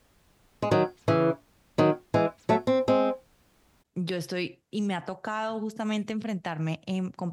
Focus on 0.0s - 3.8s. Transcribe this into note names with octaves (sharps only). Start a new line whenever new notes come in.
G#3
D#3 F#3
C#3 E3
D#3 F#3
E3 G#3
F#3 A3
C4
G#3 C4